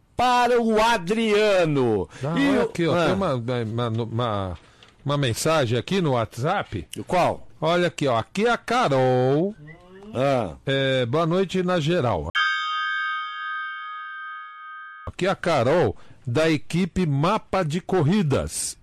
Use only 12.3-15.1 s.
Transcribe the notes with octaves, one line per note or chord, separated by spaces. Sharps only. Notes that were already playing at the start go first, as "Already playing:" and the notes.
D#6 F6 G6 G#6 C#7 G7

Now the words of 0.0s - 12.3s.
para o Adriano. Ah, e aqui, ó, Ah, tem uma, uma, uma, uma mensagem aqui no WhatsApp. Qual? Olha aqui, ó. Aqui é a Carol. Ah. É, boa noite na geral.